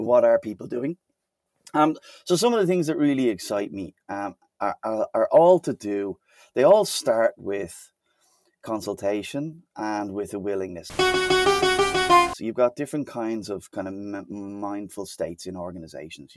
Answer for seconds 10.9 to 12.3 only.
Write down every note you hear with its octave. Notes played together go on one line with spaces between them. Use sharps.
F#4
F#4
F#4
G4
F#4
G4
F#4
F4